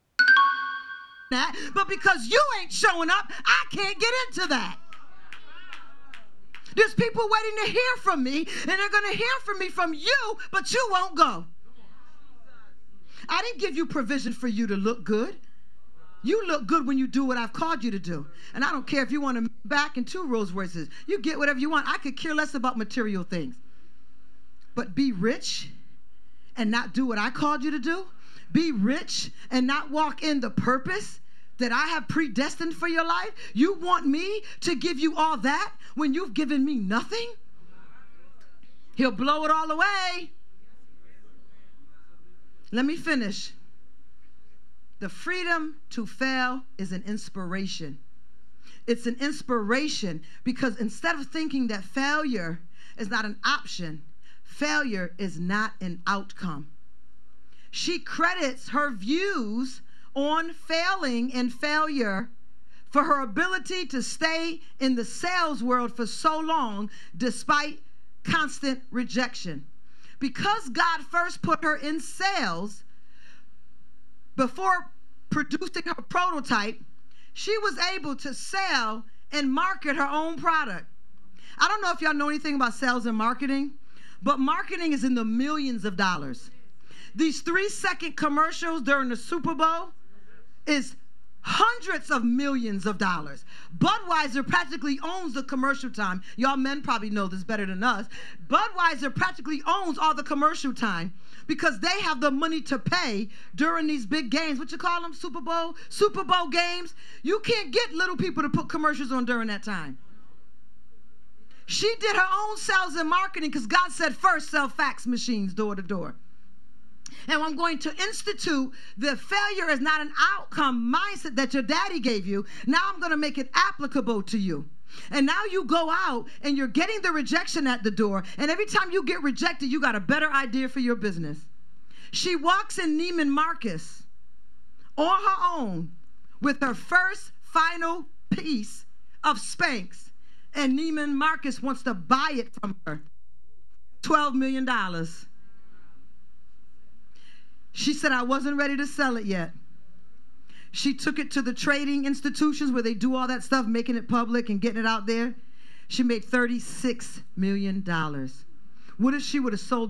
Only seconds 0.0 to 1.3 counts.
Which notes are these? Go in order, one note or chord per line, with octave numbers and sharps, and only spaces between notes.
F#6
G6
C#6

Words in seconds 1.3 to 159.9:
at, but because you ain't showing up, I can't get into that. There's people waiting to hear from me, and they're going to hear from me from you, but you won't go. I didn't give you provision for you to look good. You look good when you do what I've called you to do. And I don't care if you want to back in two Rolls Royces. You get whatever you want. I could care less about material things. But be rich and not do what I called you to do. Be rich and not walk in the purpose that I have predestined for your life. You want me to give you all that when you've given me nothing? He'll blow it all away. Let me finish. The freedom to fail is an inspiration. It's an inspiration because instead of thinking that failure is not an option, failure is not an outcome. She credits her views on failing and failure for her ability to stay in the sales world for so long despite constant rejection. Because God first put her in sales, before producing her prototype, she was able to sell and market her own product. I don't know if y'all know anything about sales and marketing, but marketing is in the millions of dollars. These three second commercials during the Super Bowl is hundreds of millions of dollars. Budweiser practically owns the commercial time. Y'all men probably know this better than us. Budweiser practically owns all the commercial time because they have the money to pay during these big games. What you call them? Super Bowl? Super Bowl games? You can't get little people to put commercials on during that time. She did her own sales and marketing because God said first sell fax machines door to door. And I'm going to institute the failure is not an outcome mindset that your daddy gave you. Now I'm going to make it applicable to you. And now you go out and you're getting the rejection at the door. And every time you get rejected, you got a better idea for your business. She walks in Neiman Marcus on her own with her first final piece of Spanx. And Neiman Marcus wants to buy it from her. $12 million. She said, I wasn't ready to sell it yet. She took it to the trading institutions where they do all that stuff, making it public and getting it out there. She made $36 million. What if she would have sold